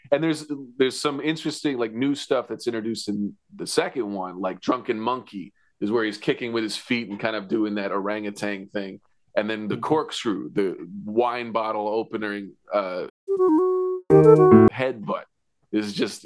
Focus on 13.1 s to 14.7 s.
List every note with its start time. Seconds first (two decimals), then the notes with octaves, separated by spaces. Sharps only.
13.28 G4
13.38 F#4
13.49 D#4
13.58 F#4
14.10 D#3 G4
14.24 A4
14.37 F#4
14.51 A2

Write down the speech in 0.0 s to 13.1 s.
and there's there's some interesting like new stuff that's introduced in the second one like drunken monkey is where he's kicking with his feet and kind of doing that orangutan thing and then the Mhm. corkscrew the wine bottle opening uh